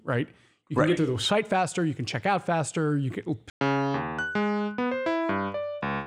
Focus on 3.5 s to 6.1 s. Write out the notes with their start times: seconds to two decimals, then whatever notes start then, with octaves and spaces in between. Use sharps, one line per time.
3.61 C#3
3.94 D#2
4.19 F#6
4.35 G#3
4.78 B3
4.91 C5
5.06 E4
5.29 G2
5.54 D5
5.82 C#2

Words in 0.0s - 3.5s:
right? You can Right. get through the site faster, you can check out faster, you can